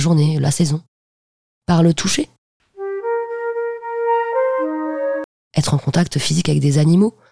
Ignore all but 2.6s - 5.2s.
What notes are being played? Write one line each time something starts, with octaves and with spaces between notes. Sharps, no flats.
G4
A#4
A#4
A#4
A#4
A#5
C5
D#4
C#5